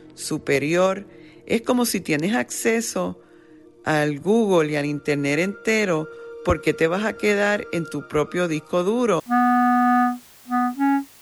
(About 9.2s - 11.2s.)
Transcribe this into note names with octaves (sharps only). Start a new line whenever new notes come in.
B3
B3
C#4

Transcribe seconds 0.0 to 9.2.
superior. Es como si tienes acceso al Google y al Internet entero porque te vas a quedar en tu propio disco duro,